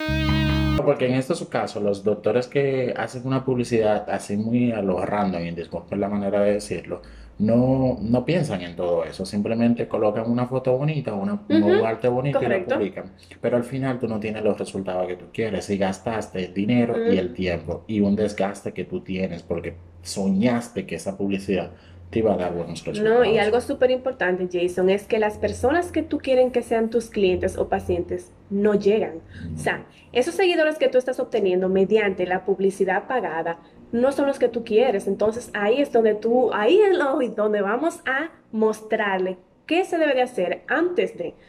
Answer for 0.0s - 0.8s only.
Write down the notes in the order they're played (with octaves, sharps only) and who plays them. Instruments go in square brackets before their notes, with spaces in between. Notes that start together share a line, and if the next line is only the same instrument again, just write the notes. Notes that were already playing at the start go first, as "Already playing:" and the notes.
Already playing: [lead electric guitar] D#4
[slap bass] C#2
C#2
C#2